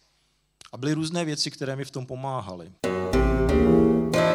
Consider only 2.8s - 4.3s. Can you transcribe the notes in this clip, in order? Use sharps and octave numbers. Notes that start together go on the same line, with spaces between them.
F#2
A1 C3 G4
D2 C#3 A#3
E3
F3 D4 E4 D#5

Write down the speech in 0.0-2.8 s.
A byly různé věci, které mi v tom pomáhaly.